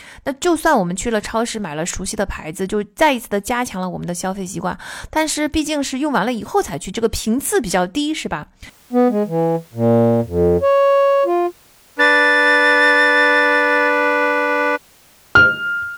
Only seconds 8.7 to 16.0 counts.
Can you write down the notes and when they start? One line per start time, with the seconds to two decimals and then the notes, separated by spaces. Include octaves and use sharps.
8.93 B3
9.09 G#3
9.27 E3
9.74 A#2
10.24 F2
10.62 C#5
11.25 F4
11.99 D4 B4 A6
15.35 F6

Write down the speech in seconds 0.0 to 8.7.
那就算我们去了超市买了熟悉的牌子，就再一次的加强了我们的消费习惯。但是毕竟是用完了以后才去，这个频次比较低，是吧？